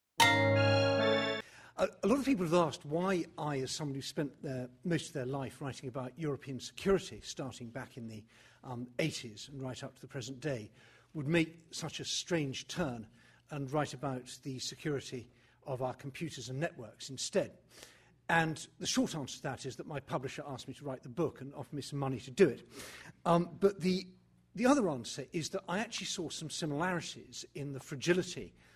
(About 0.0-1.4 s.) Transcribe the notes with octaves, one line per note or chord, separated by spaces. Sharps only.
G#2 D#3 C#4 F5 A#5
G#5 F6
A3 C#5 A6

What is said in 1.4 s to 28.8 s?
A, lot of people have asked why I, as someone who spent their, most of their life writing about European security, starting back in the um, 80s and right up to the present day, would make such a strange turn and write about the security of our computers and networks instead. And the short answer to that is that my publisher asked me to write the book and offered me some money to do it. Um, but the, the other answer is that I actually saw some similarities in the fragility